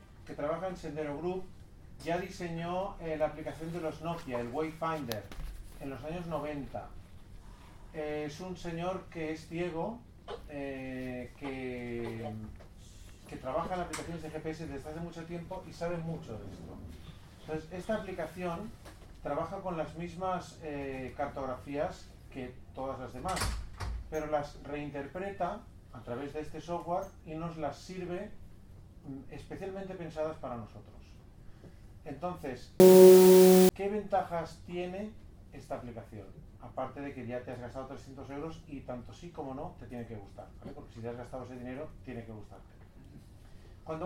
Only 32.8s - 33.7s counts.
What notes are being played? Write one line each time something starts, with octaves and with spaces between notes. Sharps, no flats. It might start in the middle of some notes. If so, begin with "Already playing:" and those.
Already playing: F#3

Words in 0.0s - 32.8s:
que trabaja en Sendero Group, ya diseñó eh, la aplicación de los Nokia, el Wayfinder, en los años 90. Eh, es un señor que es ciego, eh, que, que trabaja en aplicaciones de GPS desde hace mucho tiempo y sabe mucho de esto. Entonces, esta aplicación trabaja con las mismas eh, cartografías que todas las demás, pero las reinterpreta a través de este software y nos las sirve mm, especialmente pensadas para nosotros. Entonces,